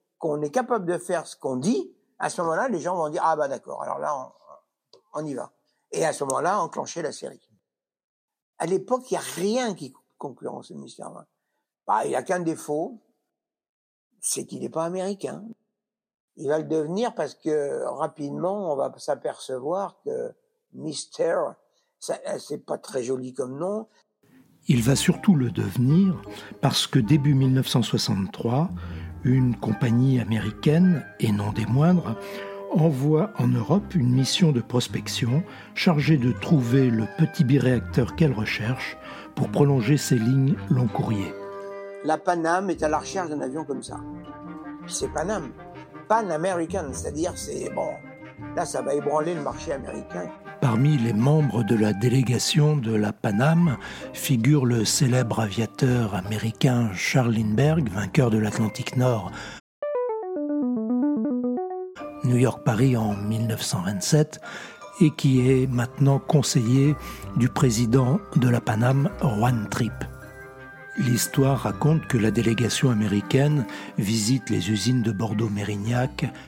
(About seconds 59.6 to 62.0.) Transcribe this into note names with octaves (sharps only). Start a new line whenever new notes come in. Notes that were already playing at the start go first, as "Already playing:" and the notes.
D5
B4
A4
F#4
D4
D4
B3
A3
B3
D4
A3
D4
B3
B3
F#4
F#4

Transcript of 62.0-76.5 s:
New York-Paris en 1927, et qui est maintenant conseiller du président de la Paname, Juan Tripp. L'histoire raconte que la délégation américaine visite les usines de Bordeaux-Mérignac